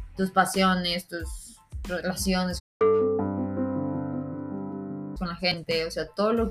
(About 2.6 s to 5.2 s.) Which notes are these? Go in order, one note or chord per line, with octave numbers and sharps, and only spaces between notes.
G2 A4
C4
G2
C4
C4
D3
D3
C4
D3
G3
G3
D3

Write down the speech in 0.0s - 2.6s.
tus pasiones, tus relaciones